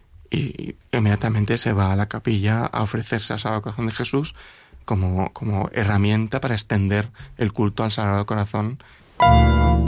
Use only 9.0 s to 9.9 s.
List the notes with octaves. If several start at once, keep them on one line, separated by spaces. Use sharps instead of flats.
D2 A#2 E3 F5 B5